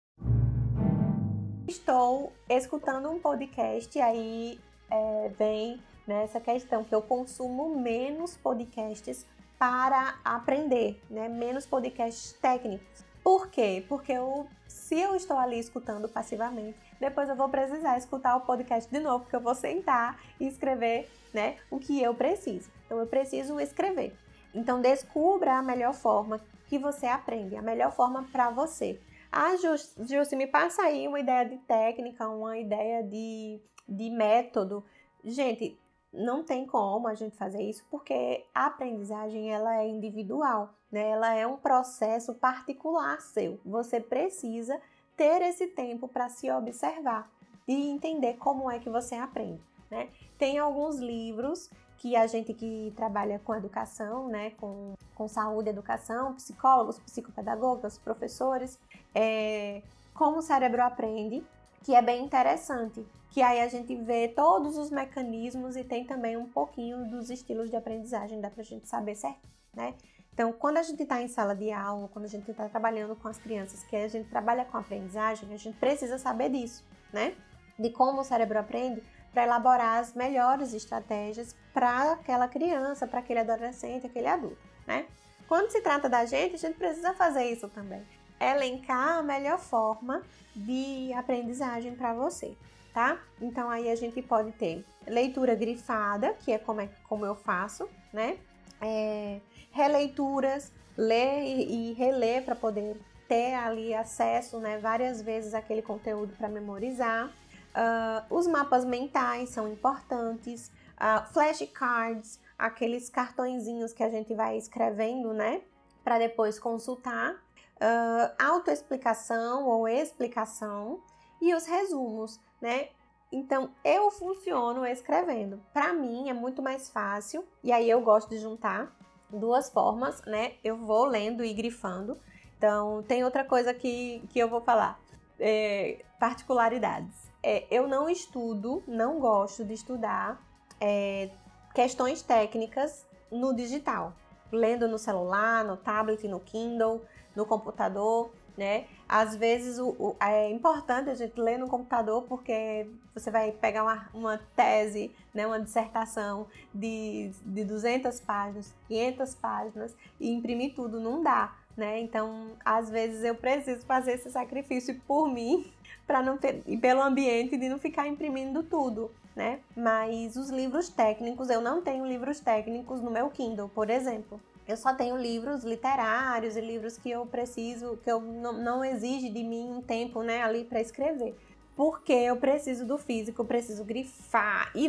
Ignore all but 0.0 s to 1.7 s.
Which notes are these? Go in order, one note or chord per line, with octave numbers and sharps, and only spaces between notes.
B1 G2 A#2 C#3
G#2 C3 D#3 E3 G3 A3
G#1